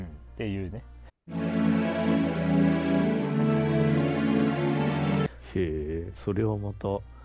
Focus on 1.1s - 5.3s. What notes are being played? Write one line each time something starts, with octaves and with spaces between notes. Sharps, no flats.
F2 E3 A3 C#4
E4
E2 E3 G3 C#4
E4
E2 D3 A3
E4
E2 D3 A3 C#4 F4
E2 D3 G3 A#3 C#4 A4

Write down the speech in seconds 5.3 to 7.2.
へえ、それはまた、